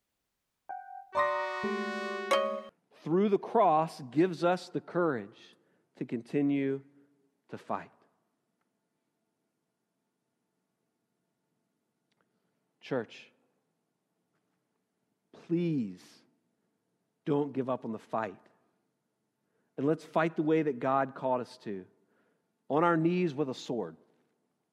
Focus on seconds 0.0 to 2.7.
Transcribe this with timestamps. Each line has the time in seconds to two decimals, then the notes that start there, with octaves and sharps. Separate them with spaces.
0.69 F#5 G5
1.15 F#4 D5 A#5 C6 D6 D#6 A#6
1.63 G#3 A3 G4
2.31 C#5 D#5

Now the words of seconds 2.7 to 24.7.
through the cross, gives us the courage to continue to fight. Church, please don't give up on the fight. And let's fight the way that God called us to on our knees with a sword.